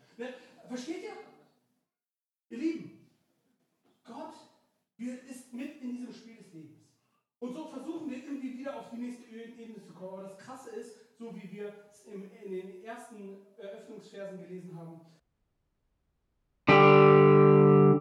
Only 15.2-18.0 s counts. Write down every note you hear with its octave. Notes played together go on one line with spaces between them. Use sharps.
D3 G3 G4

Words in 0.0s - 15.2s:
Ne? Versteht ihr? Ihr Lieben, Gott ist mit in diesem Spiel des Lebens. Und so versuchen wir irgendwie wieder auf die nächste Ebene zu kommen. Aber das Krasse ist, so wie wir es in den ersten Eröffnungsversen gelesen haben,